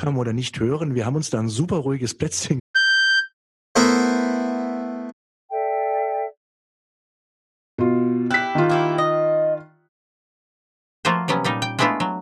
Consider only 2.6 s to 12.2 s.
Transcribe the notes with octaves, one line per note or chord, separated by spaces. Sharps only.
G6
A3 B3 E4 A#4 C5
A4 D5 E5 G5
B2 F4
E4 G4 F#6 B6
D#3 F4
A#3 E4 G4
D#5
F3 A3 A#3 F4 F#4 C5
C3 F#3 B3 C#4
A#2 G3 D#4
G5
G#3 A3 B3 D4 E4 F4
F#3